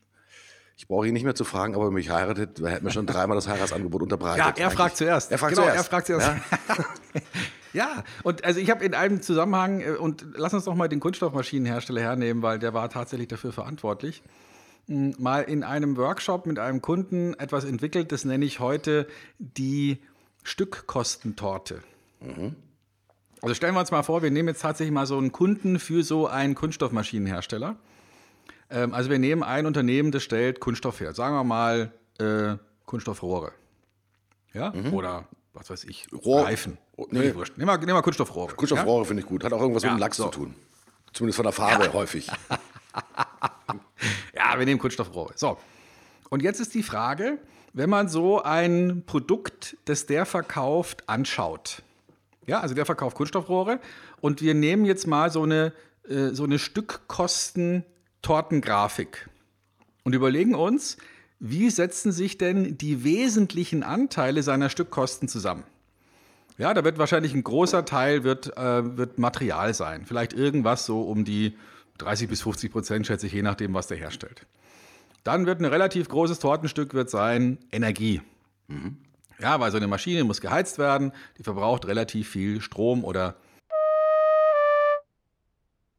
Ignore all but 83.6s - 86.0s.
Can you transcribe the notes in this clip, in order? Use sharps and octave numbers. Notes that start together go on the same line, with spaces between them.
D#5
D5